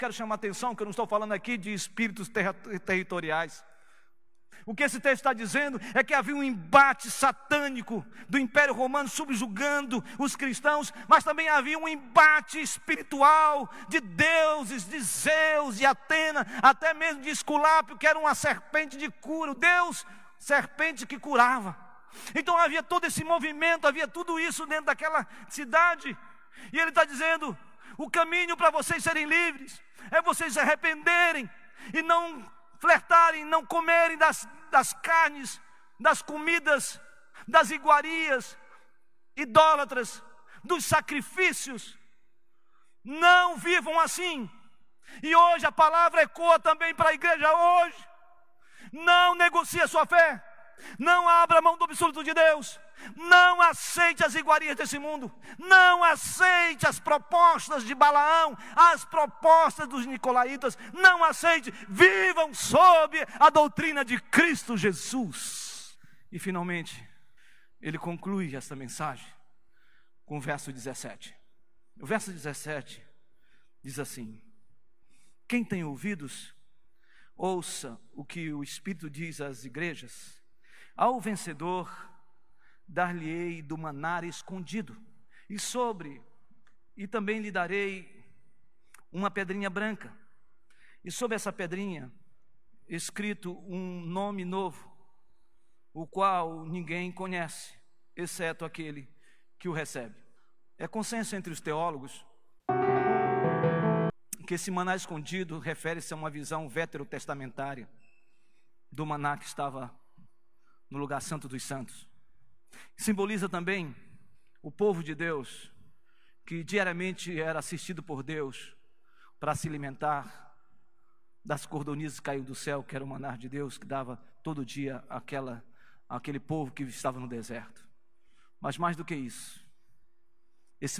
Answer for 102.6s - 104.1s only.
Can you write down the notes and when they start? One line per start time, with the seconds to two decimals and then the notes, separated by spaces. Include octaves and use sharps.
102.69 C3 F#4
102.82 G4
102.88 C3
102.96 F#4
103.07 A3
103.26 C3
103.44 E3
103.63 E3
103.83 A3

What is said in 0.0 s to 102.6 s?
quero chamar a atenção que eu não estou falando aqui de espíritos ter territoriais. O que esse texto está dizendo é que havia um embate satânico do Império Romano subjugando os cristãos, mas também havia um embate espiritual de deuses, de Zeus, de Atena, até mesmo de Esculápio, que era uma serpente de cura, o Deus serpente que curava. Então havia todo esse movimento, havia tudo isso dentro daquela cidade, e ele está dizendo: o caminho para vocês serem livres é vocês se arrependerem e não flertarem, não comerem das, das carnes, das comidas, das iguarias idólatras, dos sacrifícios. Não vivam assim. E hoje a palavra ecoa também para a igreja hoje. Não negocie a sua fé. Não abra mão do absoluto de Deus. Não aceite as iguarias desse mundo. Não aceite as propostas de Balaão, as propostas dos nicolaítas. Não aceite. Vivam sob a doutrina de Cristo Jesus. E finalmente, ele conclui esta mensagem com o verso 17. O verso 17 diz assim: Quem tem ouvidos, ouça o que o Espírito diz às igrejas. Ao vencedor, dar-lhe-ei do manar escondido, e sobre, e também lhe darei uma pedrinha branca, e sobre essa pedrinha, escrito um nome novo, o qual ninguém conhece, exceto aquele que o recebe. É consenso entre os teólogos